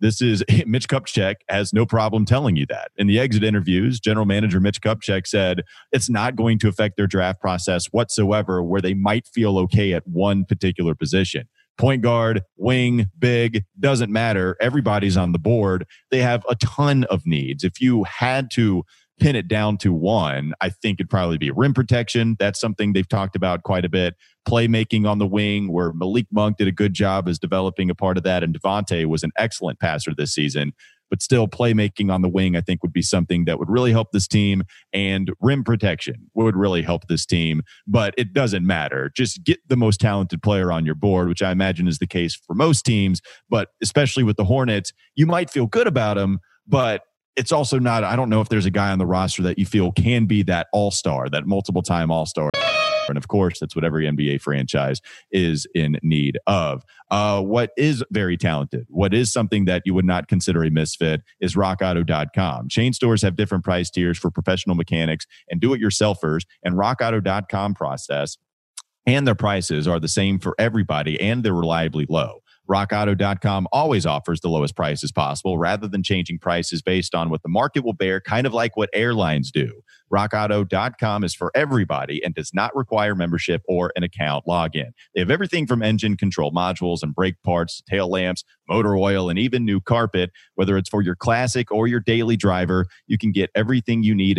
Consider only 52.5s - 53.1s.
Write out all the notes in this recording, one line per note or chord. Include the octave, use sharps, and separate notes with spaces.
C#5
E5
D#5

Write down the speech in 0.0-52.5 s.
This is Mitch Kupchak has no problem telling you that. In the exit interviews, general manager Mitch Kupchak said it's not going to affect their draft process whatsoever where they might feel okay at one particular position. Point guard, wing, big, doesn't matter. Everybody's on the board. They have a ton of needs. If you had to pin it down to one, I think it'd probably be rim protection. That's something they've talked about quite a bit. Playmaking on the wing, where Malik Monk did a good job as developing a part of that, and Devonte was an excellent passer this season. But still, playmaking on the wing, I think, would be something that would really help this team, and rim protection would really help this team. But it doesn't matter. Just get the most talented player on your board, which I imagine is the case for most teams. But especially with the Hornets, you might feel good about them, but it's also not i don't know if there's a guy on the roster that you feel can be that all-star that multiple time all-star.